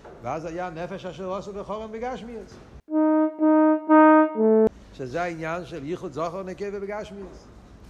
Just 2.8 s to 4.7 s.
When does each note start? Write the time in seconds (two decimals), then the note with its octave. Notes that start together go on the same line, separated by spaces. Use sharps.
2.91 D#4
3.40 D#4
3.89 D#4
4.37 A3